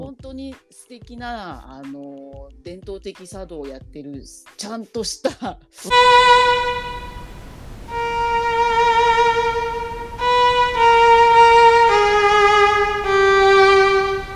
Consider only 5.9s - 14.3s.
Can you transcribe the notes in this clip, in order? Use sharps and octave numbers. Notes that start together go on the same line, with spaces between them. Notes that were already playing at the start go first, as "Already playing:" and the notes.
Already playing: B4
A#4
B4
A#4
A#4
G#4
G4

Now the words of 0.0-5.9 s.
本当に素敵なあの伝統的茶道をやってるちゃんとした